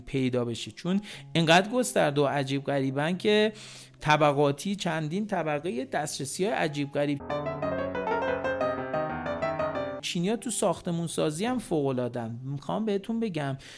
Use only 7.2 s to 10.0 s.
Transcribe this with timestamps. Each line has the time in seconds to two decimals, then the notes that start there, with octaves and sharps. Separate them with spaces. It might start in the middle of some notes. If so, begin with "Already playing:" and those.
Already playing: E1
7.29 D3 D5
7.46 F#1 E5
7.62 F#2 D#5
7.72 C5
7.78 F#1 C#5
7.95 F#2 B4
8.07 A4
8.11 F#1 A#4
8.22 C5
8.28 F#1 B4
8.44 F#1 C5
8.61 C3 D#5
8.78 C3
8.94 D#3 D#5
9.10 E2
9.26 F#1 D5
9.42 D#3 E5
9.59 F#1 D#5
9.75 C3 D5